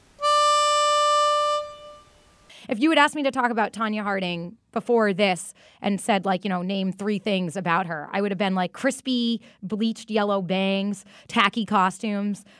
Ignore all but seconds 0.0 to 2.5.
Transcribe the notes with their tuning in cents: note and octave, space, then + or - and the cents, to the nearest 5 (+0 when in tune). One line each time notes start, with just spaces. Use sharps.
D5 +15